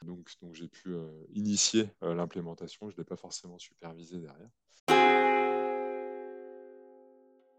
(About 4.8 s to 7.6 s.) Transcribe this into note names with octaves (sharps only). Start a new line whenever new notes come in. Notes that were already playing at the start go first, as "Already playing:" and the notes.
C4 F#4 G#4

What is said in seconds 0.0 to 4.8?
Donc, j'ai pu euh, initier euh, l'implémentation. Je ne l'ai pas forcément supervisé derrière.